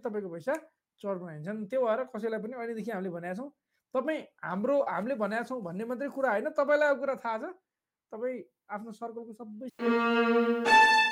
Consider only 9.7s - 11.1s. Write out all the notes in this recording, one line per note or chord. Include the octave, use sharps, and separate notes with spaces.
A#3
A5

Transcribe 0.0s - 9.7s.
तपाईँको पैसा चर्को हिँड्छन्। त्यो भएर कसैलाई पनि अहिलेदेखि हामीले भनेका छौँ तपाईँ हाम्रो हामीले भनेका छौँ भन्ने मात्रै कुरा होइन। तपाईँलाई अब कुरा थाहा छ। तपाईँ आफ्नो सर्कलको सबै